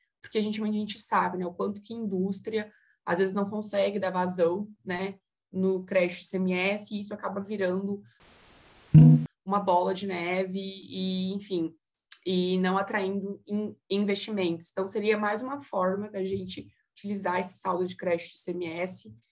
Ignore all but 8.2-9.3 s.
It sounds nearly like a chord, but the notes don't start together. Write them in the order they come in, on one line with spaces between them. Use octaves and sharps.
D#3 A#3 B3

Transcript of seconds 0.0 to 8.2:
porque a gente, a gente sabe, né, o quanto que indústria, às vezes, não consegue dar vazão, né, no crédito CMS, e isso acaba virando